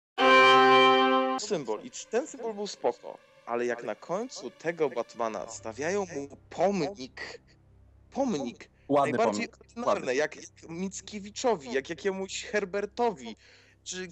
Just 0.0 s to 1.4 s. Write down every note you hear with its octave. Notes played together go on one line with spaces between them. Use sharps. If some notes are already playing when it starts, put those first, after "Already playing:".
C4 G4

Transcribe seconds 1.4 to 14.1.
symbol, i ten symbol był spoko, ale jak na końcu tego Batmana stawiają mu pomnik, pomnik, Ładny najbardziej pomysł. ordynarne, jak, jak Mickiewiczowi, jak jakiemuś Herbertowi, czy